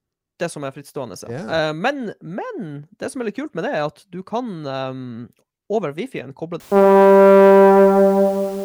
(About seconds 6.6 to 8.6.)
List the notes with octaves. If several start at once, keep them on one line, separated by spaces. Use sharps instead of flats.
G3